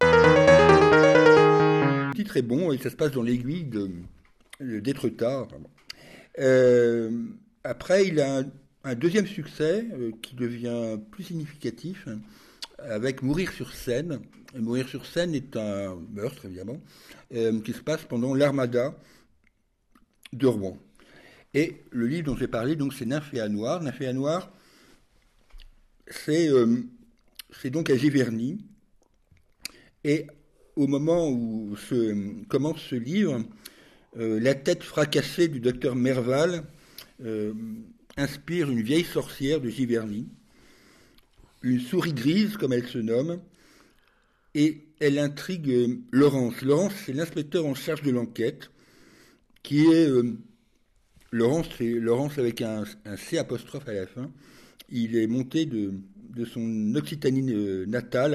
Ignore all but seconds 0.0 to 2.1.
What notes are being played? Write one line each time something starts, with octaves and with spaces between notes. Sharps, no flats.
E2 B4
A#4
D#3 B4
C#5
E2 C#5
G#4
D#3 G4
G#4
D#3 A#4
C#5
D#3 B4
A#4
D#3 G#4
D#3
C#3